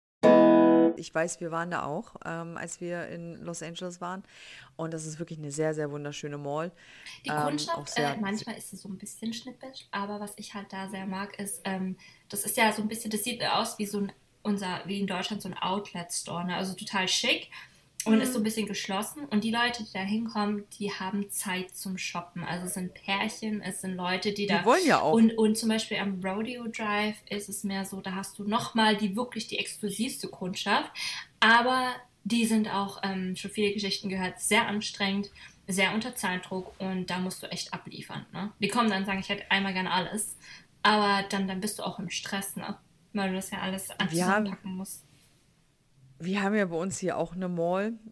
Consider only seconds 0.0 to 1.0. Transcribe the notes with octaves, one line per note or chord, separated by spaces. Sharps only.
E3 G#3 B3